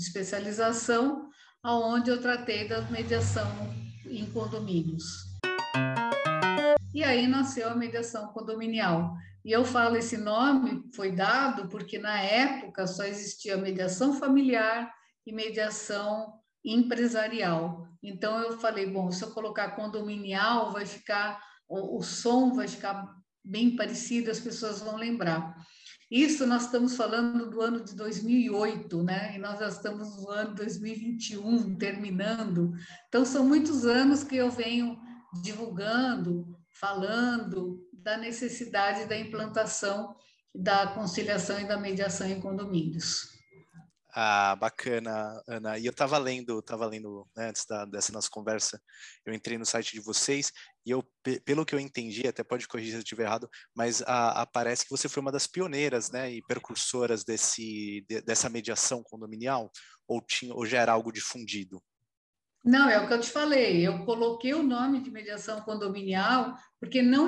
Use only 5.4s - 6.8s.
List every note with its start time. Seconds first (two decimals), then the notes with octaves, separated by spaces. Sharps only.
5.44 F#4
5.58 A#5
5.74 C3
5.96 A#3
6.12 C#5
6.25 D#3
6.42 F#3
6.57 D4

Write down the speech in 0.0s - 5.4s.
especialização, aonde eu tratei da mediação em condomínios.